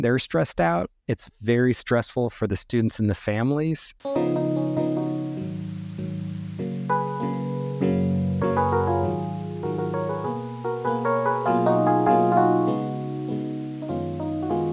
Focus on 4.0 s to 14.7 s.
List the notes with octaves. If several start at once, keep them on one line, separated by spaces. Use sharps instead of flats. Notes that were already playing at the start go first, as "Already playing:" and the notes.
C#4
C#3 F3 B3 D#4
D#4
C#4
C#3 F3 B3 D#4
D#4 F#4
G#2 D#3 F#3
G#2 D#3 F#3
C#3 F#3 A#3
G#4 B4
C#3 F#3 A#3
F#2 C#3 F#3 A#3
F#2 C#3 F#3 A#3 A#4 C#5
G#4 B4
F#4 A#4
F4 G#4
G#2 D#3 F#3
G#2 D#3 F#3 F#4 A#4
F#4 A#4
A#4 C#5
G#4 B4
B2 A#3 G#4 B4
F#4 A#4
B2 A#3 G#4 B4
A#4 C#5
G#4 B4
B2 F#3 A#3 F4 G#4
D#4 F#4
F4 G#4
B2 F#3 A#3 F4 G#4
F4
D#4 F#4
C#3 G#3 B3
C#3 G#3 B3
D#4
F#2 D#3 G#3 B3 C#4 F4
D#4
F#4
D#3 G#3 B3 F4 G#4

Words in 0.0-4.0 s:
They're stressed out. It's very stressful for the students and the families.